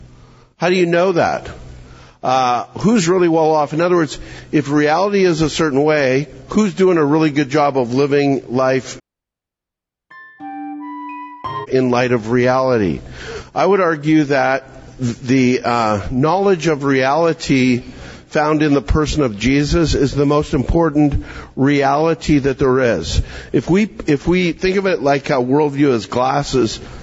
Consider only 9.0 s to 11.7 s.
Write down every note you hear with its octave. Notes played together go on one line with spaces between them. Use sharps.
C6 A6
D4 G5
B5
D#7
A2 C#3 A#5 C6